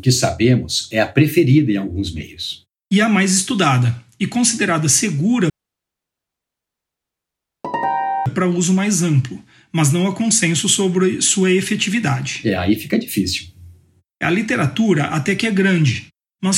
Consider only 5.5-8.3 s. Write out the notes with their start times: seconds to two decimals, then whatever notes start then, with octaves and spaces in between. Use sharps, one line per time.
7.64 B5
7.74 A#5
7.83 G5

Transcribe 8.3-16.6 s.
para uso mais amplo, mas não há consenso sobre sua efetividade. É, aí fica difícil. A literatura até que é grande, mas